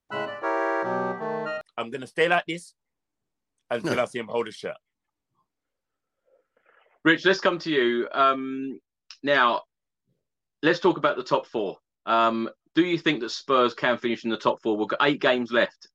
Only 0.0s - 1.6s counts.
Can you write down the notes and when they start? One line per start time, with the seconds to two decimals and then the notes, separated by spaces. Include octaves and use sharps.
0.11 A2 C#3 G#3 B5 E6 F#6
0.27 D5
0.42 E4 G4 A#4 C#5
0.84 B2 F#3 G4
1.20 D#3 A3
1.46 D#5 F6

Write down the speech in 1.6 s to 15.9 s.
I'm going to stay like this until no. I see him hold a shirt. Rich, let's come to you. Um, now, let's talk about the top four. Um, do you think that Spurs can finish in the top four? We've got eight games left.